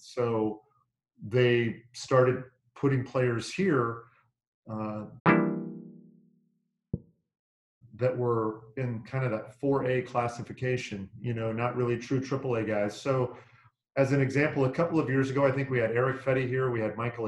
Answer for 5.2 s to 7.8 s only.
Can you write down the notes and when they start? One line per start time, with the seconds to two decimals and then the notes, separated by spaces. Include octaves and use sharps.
5.26 E3 F3 G3 A#3 D4 E4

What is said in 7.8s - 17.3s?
that were in kind of that 4A classification, you know, not really true AAA guys. So, as an example, a couple of years ago, I think we had Erick Fedde here, we had Michael